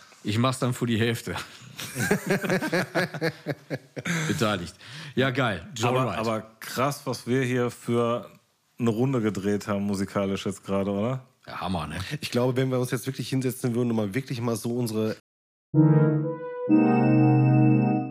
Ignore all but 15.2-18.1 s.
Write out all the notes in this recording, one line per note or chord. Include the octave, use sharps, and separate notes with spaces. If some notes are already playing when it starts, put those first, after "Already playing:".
D3 E3 A3 D#4 E4 A#4
B4
C3 G#3 A#3 D#4 F#5 E7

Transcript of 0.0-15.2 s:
ich mach's dann für die Hälfte. Beteiligt. Ja, geil. Joe Aber, Wright. aber krass, was wir hier für eine Runde gedreht haben, musikalisch jetzt gerade, oder? ja, Hammer, ne? Ich glaube, wenn wir uns jetzt wirklich hinsetzen würden und mal wirklich mal so unsere,